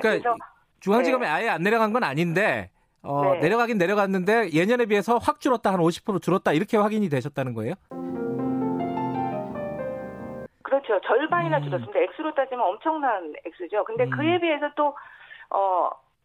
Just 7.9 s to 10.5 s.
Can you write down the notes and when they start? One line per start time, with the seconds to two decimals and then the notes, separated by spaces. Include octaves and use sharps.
7.91 F3 C4
8.09 D2
8.15 A#3
8.27 C3
8.39 D2 C4
8.61 F3 A4
8.79 D2 F5
8.97 C3 A5
9.14 D2 G5
9.32 G3 D#5
9.49 D#2
9.55 D5
9.66 D#3
9.79 C5
9.84 D#2
10.02 G3
10.20 D#2